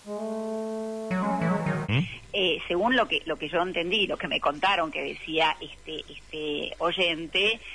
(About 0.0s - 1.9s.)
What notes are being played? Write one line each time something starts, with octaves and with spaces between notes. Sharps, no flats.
G#3
A3
F#3
G#3 C#4
A3
E3
F#3 G#3
D#3 F#3